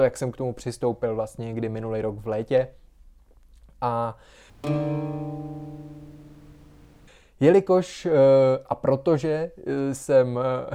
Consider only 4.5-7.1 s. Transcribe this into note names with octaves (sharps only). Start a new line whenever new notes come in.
D3 D#3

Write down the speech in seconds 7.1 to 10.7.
jelikož uh, a protože uh, jsem